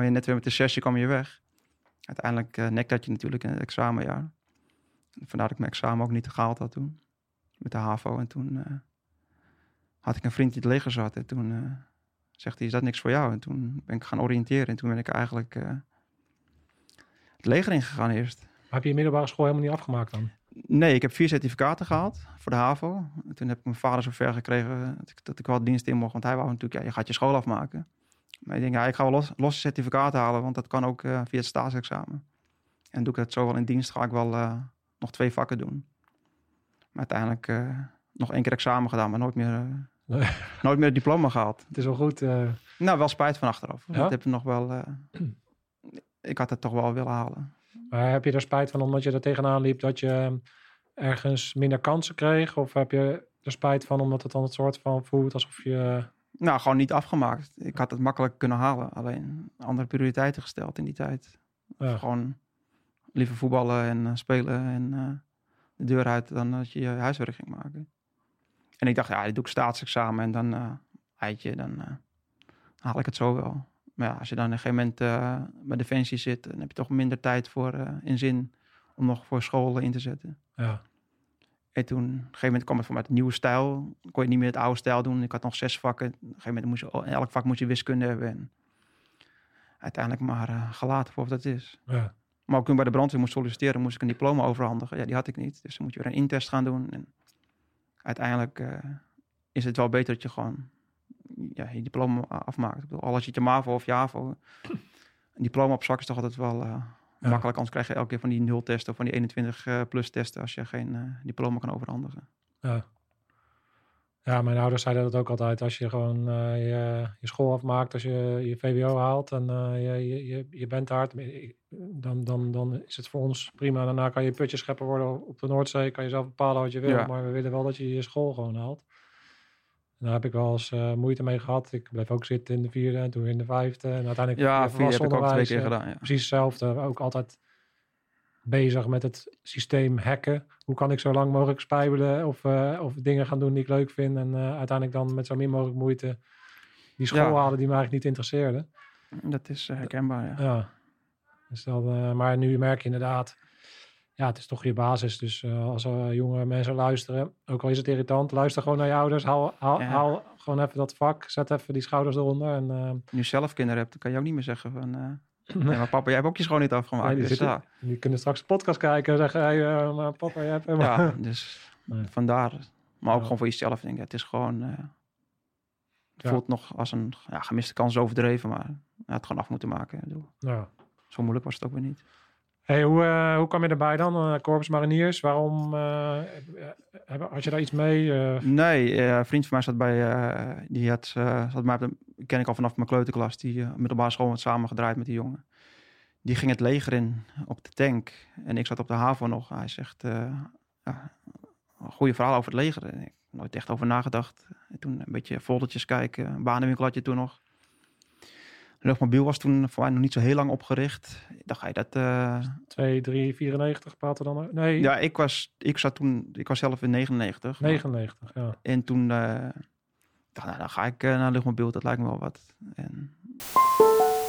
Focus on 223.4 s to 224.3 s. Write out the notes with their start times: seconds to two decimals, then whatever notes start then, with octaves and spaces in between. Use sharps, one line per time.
223.56 C6
223.80 A4
224.00 F#5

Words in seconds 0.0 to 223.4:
je net weer met de sessie kwam je weg. Uiteindelijk uh, nekte dat je natuurlijk in het examenjaar. Vandaar dat ik mijn examen ook niet gehaald had toen. Met de HAVO. En toen had ik een vriend die het leger zat. En toen eh, zegt hij, is dat niks voor jou? En toen ben ik gaan oriënteren. En toen ben ik eigenlijk eh, het leger ingegaan eerst. Maar heb je je middelbare school helemaal niet afgemaakt dan? Nee, ik heb vier certificaten gehaald voor de HAVO. En toen heb ik mijn vader zover gekregen dat ik, dat ik wel dienst in mocht. Want hij wou natuurlijk, ja, je gaat je school afmaken. Maar ik denk, ja, ik ga wel los, losse certificaten halen, want dat kan ook eh, via het staatsexamen. En doe ik dat zo wel in dienst, ga ik wel nog twee vakken doen. Maar uiteindelijk nog één keer examen gedaan, maar nooit meer. nooit meer het diploma gehaald. Het is wel goed. eh, Nou, wel spijt van achteraf. Ja? Dat heb ik nog wel... eh, ik had het toch wel willen halen. maar heb je er spijt van omdat je er tegenaan liep dat je ergens minder kansen kreeg? Of heb je er spijt van omdat het dan het soort van voelt alsof je... Nou, gewoon niet afgemaakt. Ik had het makkelijk kunnen halen. Alleen andere prioriteiten gesteld in die tijd. Ja. Gewoon liever voetballen en eh, spelen en eh, de deur uit dan dat je je huiswerk ging maken. En ik dacht, ja, dit doe ik staatsexamen en dan eh eitje, dan eh, haal ik het zo wel. Maar ja, als je dan op een gegeven moment eh, bij Defensie zit, dan heb je toch minder tijd voor in zin om nog voor school in te zetten. Ja. En toen, op een gegeven moment kwam het voor mij het nieuwe stijl. Kon je niet meer het oude stijl doen. Ik had nog zes vakken. Op een gegeven moment moest je, in elk vak moest je wiskunde hebben. En uiteindelijk maar gelaten voor wat dat is. ja. Maar ook toen ik bij de brandweer moest solliciteren, moest ik een diploma overhandigen. Ja, die had ik niet. Dus dan moet je weer een intest gaan doen. En uiteindelijk eh, is het wel beter dat je gewoon ja, je diploma afmaakt. Ik bedoel, al als je het je MAVO of je HAVO... Een diploma op zak is toch altijd wel eh, Ja. makkelijk. Anders krijg je elke keer van die nul testen of van die 21 eh, plus testen... als je geen diploma kan overhandigen. Ja. Ja, mijn ouders zeiden dat ook altijd. Als je gewoon eh, je, je school afmaakt, als je je VWO haalt en eh, je, je, je, bent daar, dan, dan, dan is het voor ons prima. Daarna kan je putjes scheppen worden op de Noordzee. Kan je zelf bepalen wat je wil. Ja. Maar we willen wel dat je je school gewoon haalt. daar heb ik wel eens eh, moeite mee gehad. Ik bleef ook zitten in de vierde en toen in de vijfde. En uiteindelijk Ja, vier heb ik ook twee keer gedaan. Ja. precies hetzelfde. Ook altijd bezig met het systeem hacken. Hoe kan ik zo lang mogelijk spijbelen of, eh, of dingen gaan doen die ik leuk vind. En eh, uiteindelijk dan met zo min mogelijk moeite die school Ja. halen die me eigenlijk niet interesseerde. Dat is eh, herkenbaar, ja. Ja. Dus dat, maar nu merk je inderdaad, ja, het is toch je basis. Dus als jonge mensen luisteren, ook al is het irritant, luister gewoon naar je ouders. Haal, haal, Ja. haal gewoon even dat vak, zet even die schouders eronder. En, eh, Nu zelf kinderen hebt, dan kan je ook niet meer zeggen van... nee, maar papa, jij hebt ook je schoon niet afgemaakt. nee, die, dus, zitten- ja, die kunnen straks een podcast kijken en zeggen, hey, eh, maar papa, jij hebt helemaal... ja, dus Nee. vandaar. Maar ook Ja. gewoon voor jezelf. Denk ik, het is gewoon... eh, het voelt nog als een ja, gemiste kans overdreven, maar het gewoon af moeten maken. Bedoel, Ja. Zo moeilijk was het ook weer niet. Hey, hoe, hoe kwam je erbij dan? Eh Corpus Mariniers, waarom eh, heb- had je daar iets mee? Nee, een vriend van mij zat bij, die had, zat de- ken ik al vanaf mijn kleuterklas, die middelbare school had samen gedraaid met die jongen. Die ging het leger in op de tank en ik zat op de HAVO nog. Hij zegt, ja, een goede verhaal over het leger. Ik heb nooit echt over nagedacht. En toen een beetje foldertjes kijken, een banenwinkel had je toen nog. Luchtmobiel was toen voor mij nog niet zo heel lang opgericht. Dacht, ga je dat... eh, 2, 3, 94 praten dan? Nee, ja, ik was, ik zat toen, ik was zelf in 99. maar- 99, ja. En toen eh, ik dacht nou, dan ga ik eh, naar luchtmobiel. Dat lijkt me wel wat. En